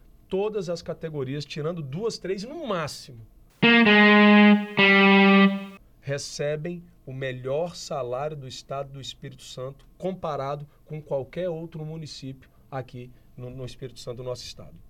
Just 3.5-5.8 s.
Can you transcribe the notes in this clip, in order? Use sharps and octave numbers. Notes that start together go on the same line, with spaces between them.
A#3
G#3
G3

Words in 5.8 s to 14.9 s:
recebem o melhor salário do estado do Espírito Santo comparado com qualquer outro município aqui no, no, Espírito Santo do nosso estado.